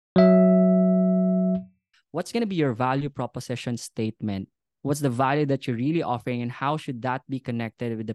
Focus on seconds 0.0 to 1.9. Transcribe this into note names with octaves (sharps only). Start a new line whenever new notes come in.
F#3 E5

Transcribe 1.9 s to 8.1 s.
what's going to be your value proposition statement. What's the value that you're really offering, and how should that be connected with the